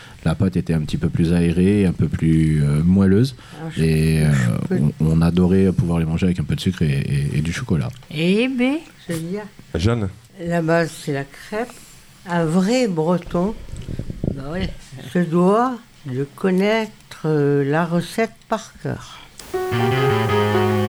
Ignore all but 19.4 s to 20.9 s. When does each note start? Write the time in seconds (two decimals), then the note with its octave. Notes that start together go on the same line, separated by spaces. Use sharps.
19.54 F#4
19.72 A#2
19.79 G4
19.91 C3
19.97 G#4
20.04 G4
20.10 A2
20.29 G#2 G#4
20.54 F#4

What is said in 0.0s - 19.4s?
La pâte était un petit peu plus aérée, un peu plus euh, moelleuse. Ah, et euh, on, adorait pouvoir les manger avec un peu de sucre et, du chocolat. Et B, je veux dire. Jeanne La base, c'est la crêpe. Un vrai breton bah se doit de connaître euh, la recette par cœur.